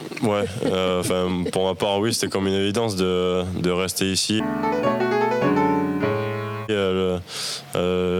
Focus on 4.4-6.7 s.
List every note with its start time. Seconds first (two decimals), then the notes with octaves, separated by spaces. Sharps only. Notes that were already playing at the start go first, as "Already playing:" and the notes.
Already playing: E2 D3 A3
4.63 A4
4.72 B4
4.82 B2 A3 C#5
5.00 F#4
5.11 G#4
5.21 A4
5.31 B4
5.41 F#2 D3 G#3 C#5
5.56 A4
6.00 A2 G#3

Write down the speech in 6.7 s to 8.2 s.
euh, le- euh,